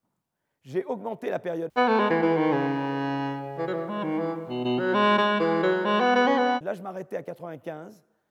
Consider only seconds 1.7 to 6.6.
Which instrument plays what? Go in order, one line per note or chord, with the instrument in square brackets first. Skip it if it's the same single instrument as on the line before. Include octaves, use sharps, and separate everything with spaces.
[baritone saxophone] B3
A3
G#3
E3
E3
D#3
C#3
E3
F#3
E3
G#3
D#3
E3
B2
B2
F#3
G#3
G#3
E3
F#3
G#3
B3
B3
C#4
B3